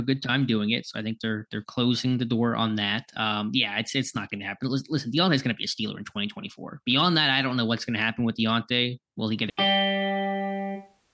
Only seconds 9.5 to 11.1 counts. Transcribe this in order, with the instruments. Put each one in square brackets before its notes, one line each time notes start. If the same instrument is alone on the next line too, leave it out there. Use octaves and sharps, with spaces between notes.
[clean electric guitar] G3 G4